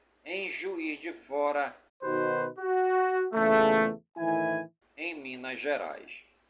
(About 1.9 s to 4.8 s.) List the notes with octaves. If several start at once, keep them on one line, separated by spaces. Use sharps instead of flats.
B2 D#3 D#4 F#4 B4 C5
F#4
E2 A#2 C#3 A3
A2 D#3 E3 E4 G#5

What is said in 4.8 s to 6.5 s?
em Minas Gerais.